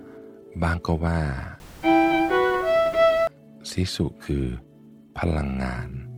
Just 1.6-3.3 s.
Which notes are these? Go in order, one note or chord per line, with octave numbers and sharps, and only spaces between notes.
E4 G5
F#4 B4
E5
E5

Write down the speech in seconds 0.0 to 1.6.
บางก็ว่า